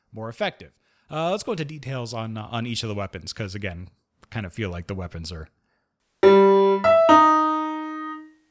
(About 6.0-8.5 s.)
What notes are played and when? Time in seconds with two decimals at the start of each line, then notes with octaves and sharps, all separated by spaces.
6.23 G3
6.84 E5
7.09 D#4